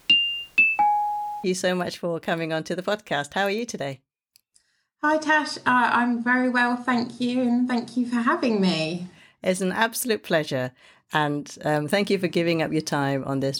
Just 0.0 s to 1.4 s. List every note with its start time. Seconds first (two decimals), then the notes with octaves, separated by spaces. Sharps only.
0.10 F7
0.58 E7
0.79 G#5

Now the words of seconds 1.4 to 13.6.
you so much for coming on to the podcast. How are you today? Hi, Tash. Uh, I'm very well, thank you, and thank you for having me. It's an absolute pleasure. And um, thank you for giving up your time on this